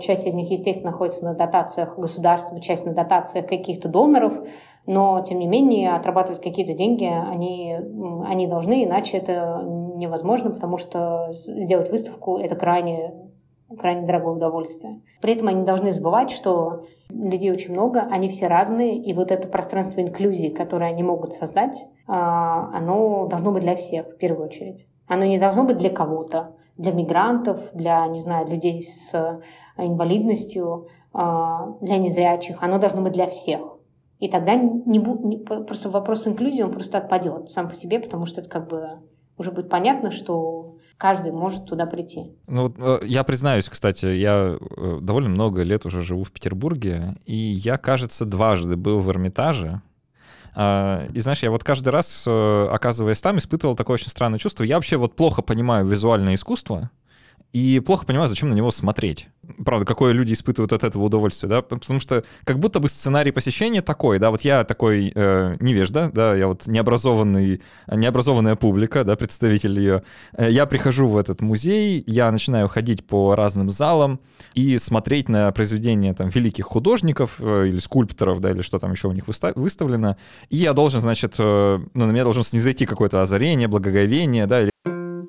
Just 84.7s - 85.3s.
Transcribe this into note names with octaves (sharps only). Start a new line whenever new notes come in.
F3